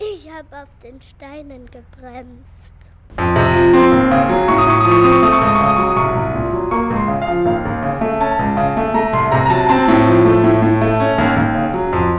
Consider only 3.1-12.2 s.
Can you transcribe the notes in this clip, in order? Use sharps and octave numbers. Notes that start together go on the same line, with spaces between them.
F2
C3
F3
C4 C6
D#2
C#3
F#3
A2 C#6
D#6
A2 C#6
F3 D#6
C#6
C4 D#6
C#6
A3 D#6
C#6
C#2 D#6
C#6
C#3
D#6
F#3 C#6
D#6
C2 C#6
C2
A#2
F#3
A#3 C#6
C#2
C6
C#3
F5
F3
D#2 F5
D#2
C#3
A3
C#4 A5
C#2
C#3
A3
A3 A#5
C2 C6
C3 A#5
A#5
F#3 A5
C4 A5
A2
F3
A3
A2
A2
A3
C#4
D#2
D#2
C#3
F#3
F2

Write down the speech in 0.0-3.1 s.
Ich habe auf den Steinen gebremst.